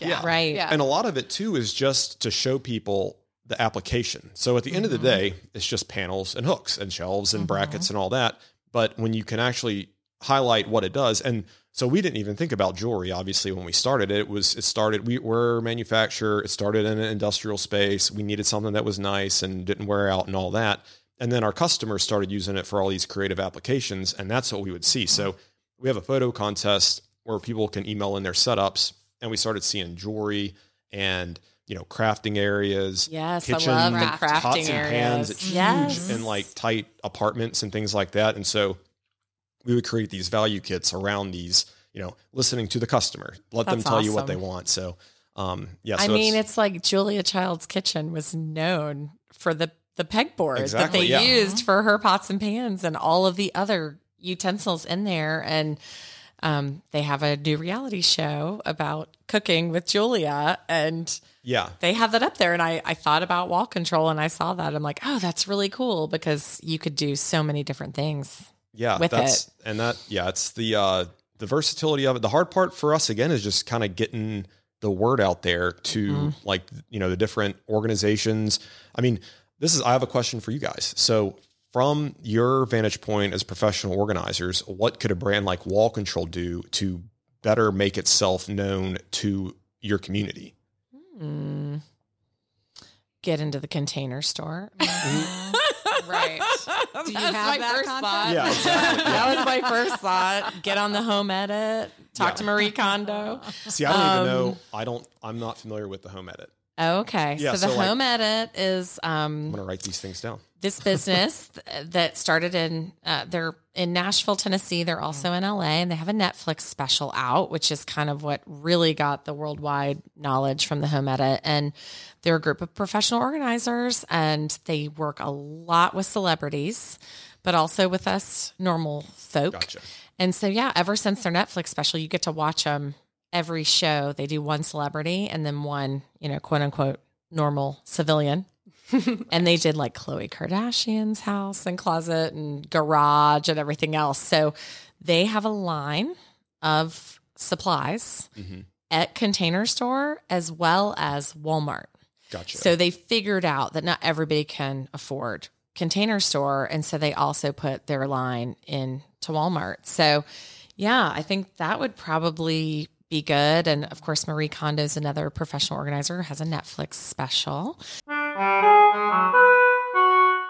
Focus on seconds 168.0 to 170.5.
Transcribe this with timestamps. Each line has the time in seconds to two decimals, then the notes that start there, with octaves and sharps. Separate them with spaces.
168.09 D4
168.37 G3
168.62 G#4
168.92 G#3
169.11 F#3
169.33 B4
169.95 F#4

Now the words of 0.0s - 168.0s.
Yeah. Right. Yeah. And a lot of it too is just to show people the application. So at the end of the Mm-hmm. day, it's just panels and hooks and shelves and brackets and all that. But when you can actually highlight what it does, and so we didn't even think about jewelry. Obviously, when we started it, it was it started. We were a manufacturer. It started in an industrial space. We needed something that was nice and didn't wear out and all that. And then our customers started using it for all these creative applications, and that's what we would see. So we have a photo contest where people can email in their setups, and we started seeing jewelry and you know crafting areas. Yes, kitchen I love the crafting pots and areas. pans. It's yes. huge in like tight apartments and things like that. And so we would create these value kits around these. You know, listening to the customer, let them That's tell you what they want. So, um, yeah. So I mean, it's, it's like Julia Child's Kitchen was known for the the pegboard that they yeah. used for her pots and pans and all of the other utensils in there. And um, they have a new reality show about cooking with Julia, and yeah, they have that up there. And I I thought about wall control, and I saw that. I'm like, oh, that's really cool because you could do so many different things. yeah. with that's and that yeah. It's the uh, the versatility of it. The hard part for us again is just kind of getting the word out there to Mm-hmm. like you know the different organizations. I mean, this is I have a question for you guys. So from your vantage point as professional organizers, what could a brand like Wall Control do to better make itself known to your community? Get into the container store. right. Do you have that concept? Yeah, exactly. that was my first thought. Get on the home edit. Talk Yeah. to Marie Kondo. See, I don't even know. I don't. I'm not familiar with the home edit. Okay, Yeah, so the so, like- home edit is um, I'm gonna write these things down. This business th- that started in uh, they're in Nashville, Tennessee. They're also in LA, and they have a Netflix special out, which is kind of what really got the worldwide knowledge from the home edit. And they're a group of professional organizers, and they work a lot with celebrities, but also with us normal folk. Gotcha. And so, yeah, ever since their Netflix special, you get to watch them every show. They do one celebrity and then one, you know, quote unquote, normal civilian. and they did like Khloe Kardashian's house and closet and garage and everything else. So they have a line of supplies mm-hmm. at Container Store as well as Walmart. Gotcha. So they figured out that not everybody can afford Container Store, and so they also put their line in to Walmart. So, yeah, I think that would probably be good. And of course, Marie Kondo is another professional organizer, has a Netflix special,